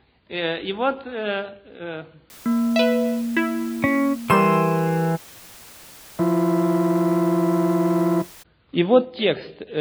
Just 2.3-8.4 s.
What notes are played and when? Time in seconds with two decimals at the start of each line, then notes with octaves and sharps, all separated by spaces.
2.46 A#3
2.76 B4 E5
3.37 E4
3.84 C#4
4.30 E3 G3 G4 A#4 C6 E7
6.19 F3 E4